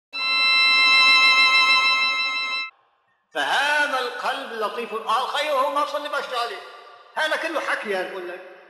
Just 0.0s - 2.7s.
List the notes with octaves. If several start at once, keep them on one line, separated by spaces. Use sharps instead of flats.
C6 E6